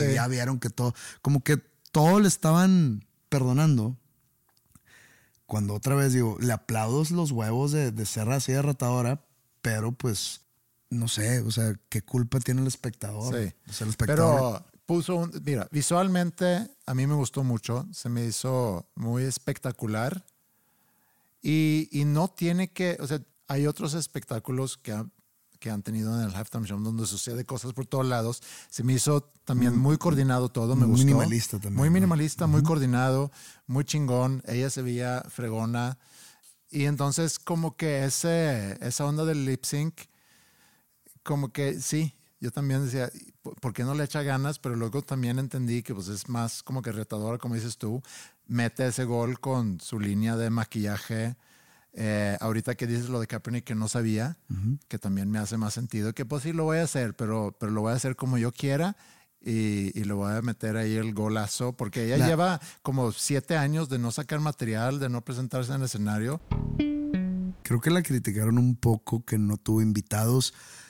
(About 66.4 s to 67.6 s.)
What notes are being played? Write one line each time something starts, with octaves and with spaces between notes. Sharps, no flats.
D1
D4
F#3